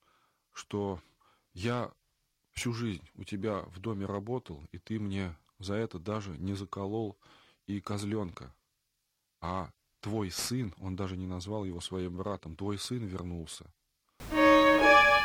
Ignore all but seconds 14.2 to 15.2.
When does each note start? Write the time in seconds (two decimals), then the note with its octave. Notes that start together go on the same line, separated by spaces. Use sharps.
14.32 D#4 C#5
14.80 D5 G#5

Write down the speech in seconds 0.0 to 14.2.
что я всю жизнь у тебя в доме работал, и ты мне за это даже не заколол и козленка. А твой сын, он даже не назвал его своим братом, твой сын вернулся,